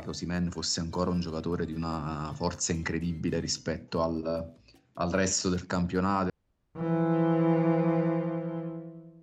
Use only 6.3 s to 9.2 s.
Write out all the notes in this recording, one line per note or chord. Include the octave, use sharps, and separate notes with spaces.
E3 F3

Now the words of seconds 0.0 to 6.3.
che Osimen fosse ancora un giocatore di una forza incredibile rispetto al, al resto del campionato